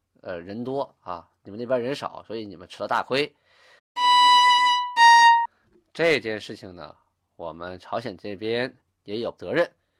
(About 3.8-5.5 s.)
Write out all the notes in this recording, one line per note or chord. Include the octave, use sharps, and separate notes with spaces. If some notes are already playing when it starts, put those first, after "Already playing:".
B5
A#5